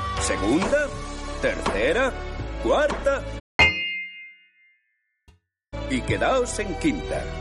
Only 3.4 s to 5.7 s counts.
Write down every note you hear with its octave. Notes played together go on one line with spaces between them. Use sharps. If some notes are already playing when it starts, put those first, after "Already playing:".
C7 D#7 F7